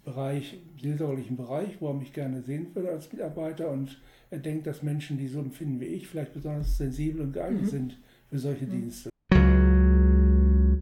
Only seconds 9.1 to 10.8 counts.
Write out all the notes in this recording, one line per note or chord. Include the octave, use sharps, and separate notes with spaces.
C#2 F#3